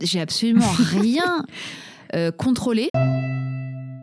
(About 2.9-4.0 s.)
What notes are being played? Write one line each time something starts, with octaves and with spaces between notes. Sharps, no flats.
C3 E5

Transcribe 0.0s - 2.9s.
absolument rien euh, contrôlé.